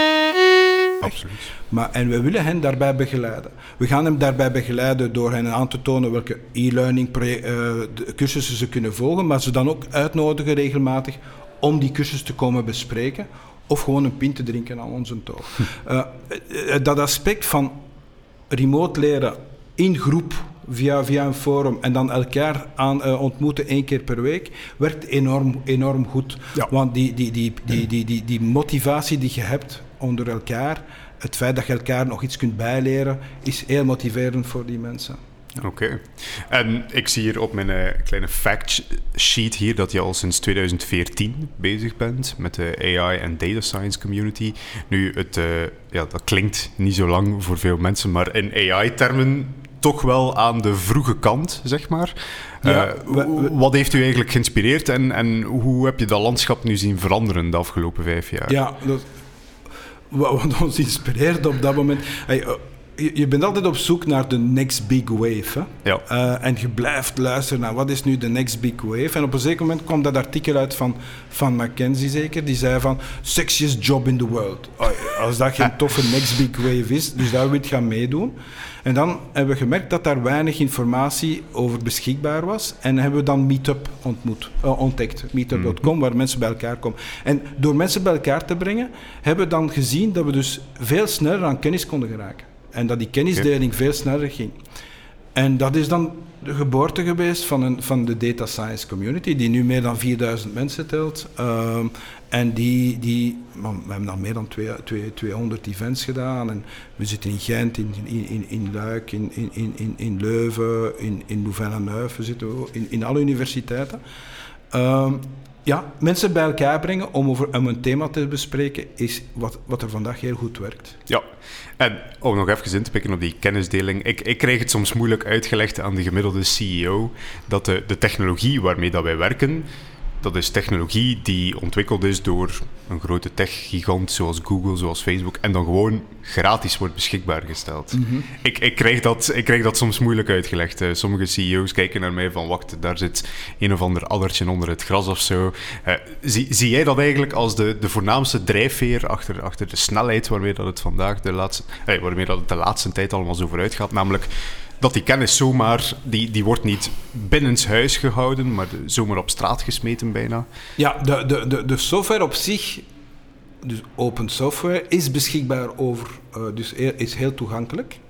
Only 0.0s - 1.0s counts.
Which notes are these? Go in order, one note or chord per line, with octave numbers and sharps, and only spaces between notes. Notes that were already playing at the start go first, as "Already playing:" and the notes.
Already playing: D#4
F#4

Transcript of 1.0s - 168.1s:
Absoluut. Maar, en we willen hen daarbij begeleiden. We gaan hem daarbij begeleiden door hen aan te tonen welke e-learning eh, cursussen ze kunnen volgen, maar ze dan ook uitnodigen regelmatig om die cursus te komen bespreken of gewoon een pint te drinken aan onze toog. Eh, eh, dat aspect van remote leren in groep via, via een forum en dan elkaar aan, eh, ontmoeten één keer per week, werkt enorm, enorm goed. Ja. Want die, die, die, die, die, die, die motivatie die je hebt onder elkaar, het feit dat je elkaar nog iets kunt bijleren, is heel motiverend voor die mensen. Oké. En ik zie hier op mijn eh, kleine fact sheet hier dat je al sinds 2014 bezig bent met de AI en data science community. Nu, het, eh, ja, dat klinkt niet zo lang voor veel mensen, maar in AI-termen toch wel aan de vroege kant, zeg maar. Ja, Eh, we- we- wat heeft u eigenlijk geïnspireerd en, en hoe heb je dat landschap nu zien veranderen de afgelopen vijf jaar? Ja, dat, wa- wat ons inspireert op dat moment. Hey, je, je bent altijd op zoek naar de next big wave. Hè? Ja. Eh, en je blijft luisteren naar wat is nu de next big wave. En op een zeker moment kwam dat artikel uit van, van McKenzie zeker. Die zei van, sexiest job in the world. Als dat geen toffe next big wave is, dus daar wil je gaan meedoen. En dan hebben we gemerkt dat daar weinig informatie over beschikbaar was. En hebben we dan Meetup ontmoet, eh, ontdekt. Meetup.com, waar mensen bij elkaar komen. En door mensen bij elkaar te brengen, hebben we dan gezien dat we dus veel sneller aan kennis konden geraken. En dat die kennisdeling veel sneller ging. En dat is dan de geboorte geweest van, een, van de data science community, die nu meer dan 4000 mensen telt. Ehm, en die, die man, we hebben al meer dan twee, twee, 200 events gedaan. En we zitten in Gent, in, in, in, Luik, in, in, in, in Leuven, in, in Louvain-la-Neuve. We zitten in, in alle universiteiten. Ehm, ja, mensen bij elkaar brengen om over een thema te bespreken, is wat, wat er vandaag heel goed werkt. Ja, en om nog even in te pikken op die kennisdeling. Ik, ik krijg het soms moeilijk uitgelegd aan de gemiddelde CEO dat de, de technologie waarmee dat wij werken, dat is technologie die ontwikkeld is door een grote tech-gigant zoals Google, zoals Facebook, en dan gewoon gratis wordt beschikbaar gesteld. ik, ik, krijg dat, ik krijg dat soms moeilijk uitgelegd. Sommige CEO's kijken naar mij van, wacht, daar zit een of ander addertje onder het gras of zo. Eh, zie, zie jij dat eigenlijk als de, de voornaamste drijfveer achter, achter de snelheid waarmee dat het vandaag de laatste, eh, waarmee dat het de laatste tijd allemaal zo vooruit gaat, namelijk dat die kennis zomaar, die, die wordt niet binnenshuis gehouden, maar zomaar op straat gesmeten bijna. Ja, de, de, de, de software op zich, dus open software, is beschikbaar over, eh, dus is heel toegankelijk.